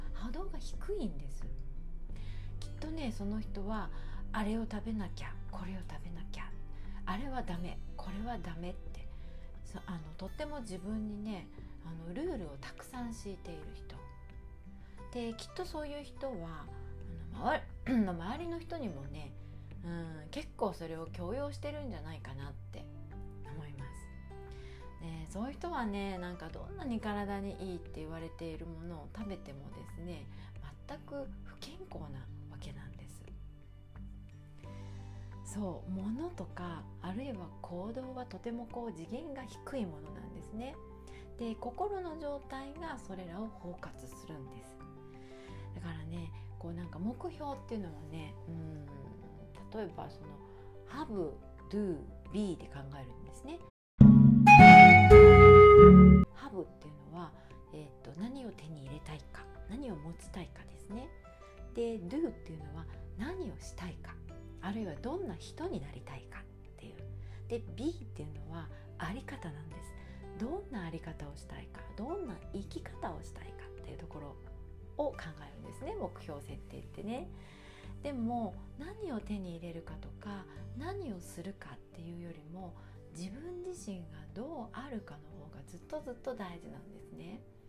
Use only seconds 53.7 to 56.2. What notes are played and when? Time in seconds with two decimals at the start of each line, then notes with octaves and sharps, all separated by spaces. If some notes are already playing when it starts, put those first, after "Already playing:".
54.01 C#3 G#3 A#3
54.47 G#5
54.59 G2 F3 G#3 F#5
55.10 C2 F#2 G#4
55.78 D2 F#3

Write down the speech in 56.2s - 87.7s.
have っていうのは、えーと、と何を手に入れたいか何を持ちたいかですね。で do っていうのは 何をしたいかあるいはどんな人になりたいか で B っていうのはあり方なんです。どんなあり方をしたいかどんな生き方をしたいかっていうところを考えるんですね目標設定ってね。でも何を手に入れるかとか何をするかっていうよりも自分自身がどうあるかの方がずっとずっと大事なんですね。